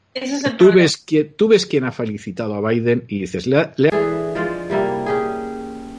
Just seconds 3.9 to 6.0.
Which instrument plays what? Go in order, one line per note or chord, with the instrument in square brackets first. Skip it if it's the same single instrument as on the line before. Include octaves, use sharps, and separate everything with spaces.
[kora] E3 A3 D4 G#4
F3 G#3 F4 D5
C3 G3 A#3 E4
C#4 G4 G#4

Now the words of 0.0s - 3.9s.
tú, ves que, tú ves quién ha felicitado a Biden y dices, le ha, le